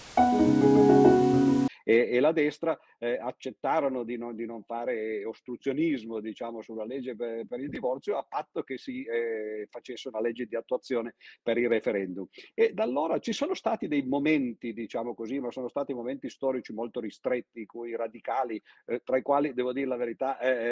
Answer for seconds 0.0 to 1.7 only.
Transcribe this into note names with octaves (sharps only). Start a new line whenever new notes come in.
B3 F#5
G#3
D#4
C#3
C#3 G#4
G#3 G#4
C#3 F#4
B3 F#4
C#3
C#3
B3